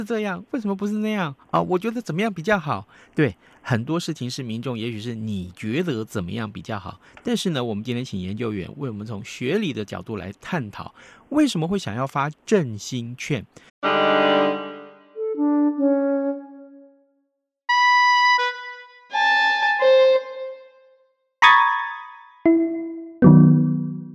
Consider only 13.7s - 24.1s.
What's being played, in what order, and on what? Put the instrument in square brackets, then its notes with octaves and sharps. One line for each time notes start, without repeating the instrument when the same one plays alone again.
[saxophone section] D3 G3 G#3 D4 D#4
[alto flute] A4
D4
C#4
[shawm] B5
B4
[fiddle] G#5 A5
C5
[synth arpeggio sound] A#5 B5 C#6 D#6 G#6 A6
E4
D#3 F#3 B3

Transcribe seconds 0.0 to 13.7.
这样为什么不是那样啊？我觉得怎么样比较好？对，很多事情是民众，也许是你觉得怎么样比较好。但是呢，我们今天请研究员为我们从学理的角度来探讨，为什么会想要发振兴券？